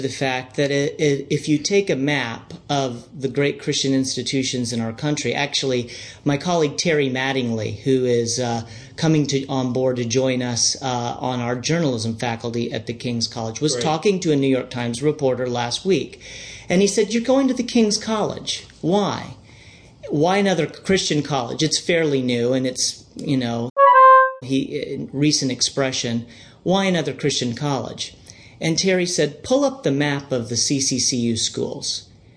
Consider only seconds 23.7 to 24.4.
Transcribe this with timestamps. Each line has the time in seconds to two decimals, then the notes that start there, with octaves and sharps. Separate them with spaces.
23.78 C#5
23.86 B5
23.94 C5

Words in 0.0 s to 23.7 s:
the fact that it, it, if you take a map of the great Christian institutions in our country, actually, my colleague Terry Mattingly, who is uh, coming to, on board to join us uh, on our journalism faculty at the King's College, was talking to a New York Times reporter last week. And he said, You're going to the King's College. Why? Why another Christian college? It's fairly new and it's, you know,